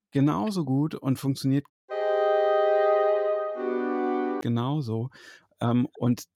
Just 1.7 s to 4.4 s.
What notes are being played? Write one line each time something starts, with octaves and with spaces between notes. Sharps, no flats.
G4 G#4 C5 D#5
B3 D4 F#4 G4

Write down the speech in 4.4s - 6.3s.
genauso. Ähm, und